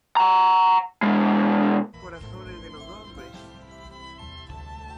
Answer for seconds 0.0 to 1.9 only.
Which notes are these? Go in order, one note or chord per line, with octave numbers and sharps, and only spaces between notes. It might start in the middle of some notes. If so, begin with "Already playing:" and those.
F#5 A#5
B2 G#3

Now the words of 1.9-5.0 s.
corazones de los hombres.